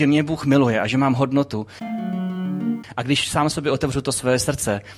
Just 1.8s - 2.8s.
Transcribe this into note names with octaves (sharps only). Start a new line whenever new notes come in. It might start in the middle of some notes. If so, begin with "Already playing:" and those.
A3 F5
F#3
F#3
F#3
D3
A#3